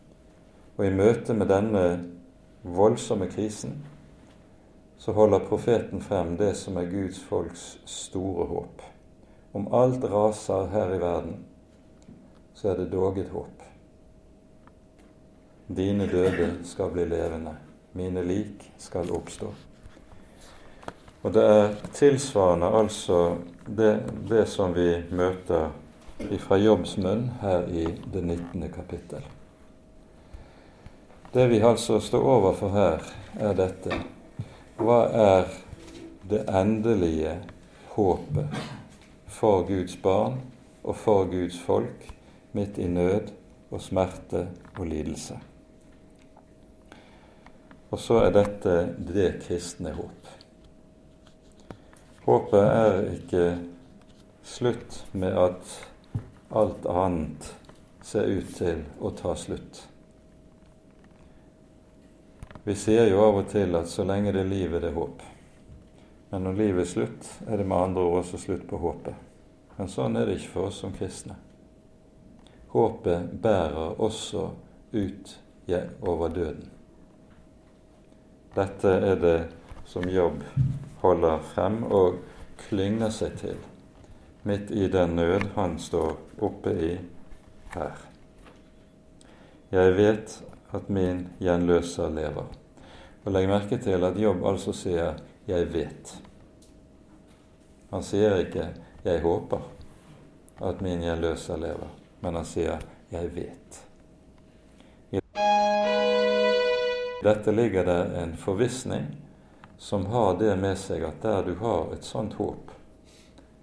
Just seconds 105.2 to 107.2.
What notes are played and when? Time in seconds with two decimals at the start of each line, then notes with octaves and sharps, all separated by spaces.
105.36 G#3 G#5
105.84 B4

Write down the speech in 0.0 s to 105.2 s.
Og i møte med denne voldsomme krisen så holder profeten frem det som er Guds folks store håp. Om alt raser her i verden, så er det dog et håp. Dine døde skal bli levende, mine lik skal oppstå. Og det er tilsvarende altså det, det som vi møter fra Jobbs munn her i det 19. kapittel. Det vi altså står overfor her, er dette. Hva er det endelige håpet for Guds barn og for Guds folk midt i nød og smerte og lidelse. Og så er dette det kristne håp. Håpet er ikke slutt med at alt annet ser ut til å ta slutt. Vi sier jo av og til at så lenge det er liv, er det håp. Men når livet er slutt, er det med andre ord også slutt på håpet. Men sånn er det ikke for oss som kristne. Håpet bærer også ut over døden. Dette er det som Jobb holder frem og klynger seg til midt i den nød han står oppe i her. Jeg vet at min gjenløser lever. Og Legg merke til at Jobb altså sier 'jeg vet'. Han sier ikke 'jeg håper' at min gjenløser lever, men han sier 'jeg vet'. I